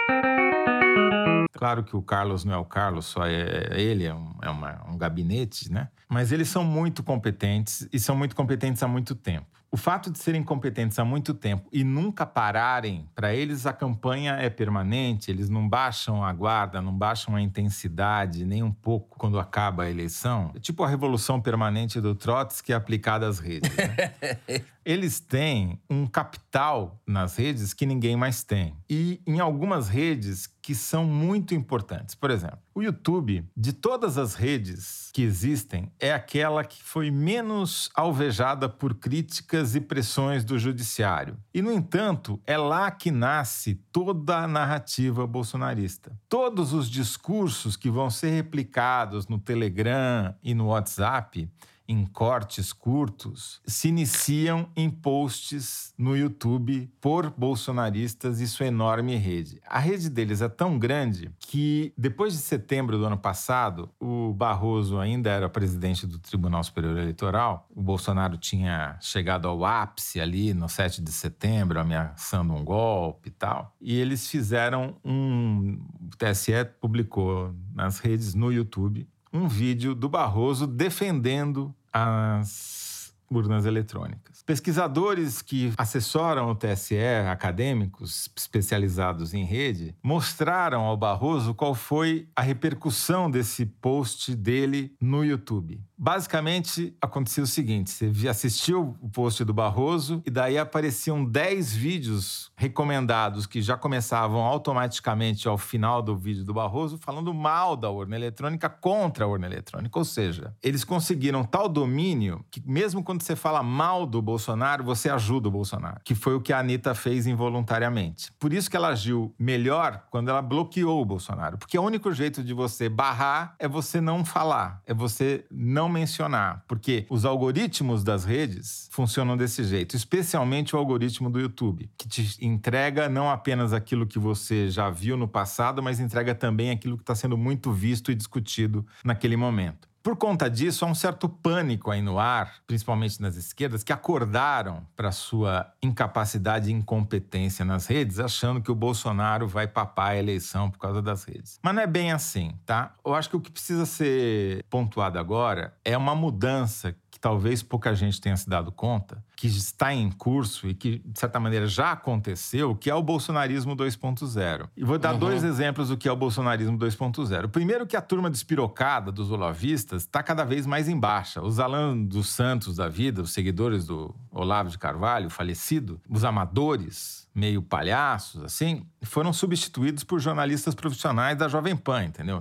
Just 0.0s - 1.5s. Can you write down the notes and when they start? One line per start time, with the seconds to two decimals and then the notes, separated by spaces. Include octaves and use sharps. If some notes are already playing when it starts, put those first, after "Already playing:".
Already playing: A#4
0.09 C4
0.23 C4
0.38 F#4
0.52 D#4
0.67 B3
0.81 F#4
0.96 G#3
1.11 G#3
1.26 E3